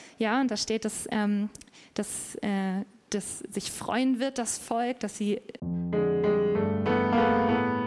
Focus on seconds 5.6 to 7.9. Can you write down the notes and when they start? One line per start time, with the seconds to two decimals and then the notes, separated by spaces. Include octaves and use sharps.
5.62 F2
5.92 D3 G#3
6.24 G3 G#3
6.55 G2 A3
6.86 E3 A3 B3
7.13 A#3
7.17 G#3 A3 B3
7.48 A2 A3 B3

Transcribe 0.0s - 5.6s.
ja, und da steht, dass, ähm, dass, äh, dass sich freuen wird, das Volk, dass sie